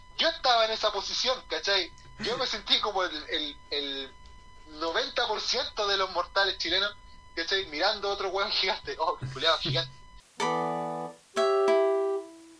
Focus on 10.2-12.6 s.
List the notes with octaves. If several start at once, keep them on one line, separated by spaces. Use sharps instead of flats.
E3 B3 A4 D5 B5
G4 C#5 E5
E4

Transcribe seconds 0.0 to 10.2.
yo estaba en esa posición, ¿cachai? yo me sentí como el, el, el 90% de los mortales chilenos estoy mirando otro hueón gigante, oh, culiado gigante.